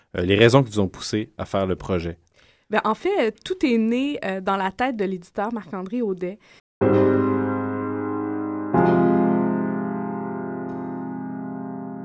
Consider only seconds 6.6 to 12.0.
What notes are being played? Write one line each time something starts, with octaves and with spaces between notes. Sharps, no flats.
G#2 G3 C4
C3 F3 G#3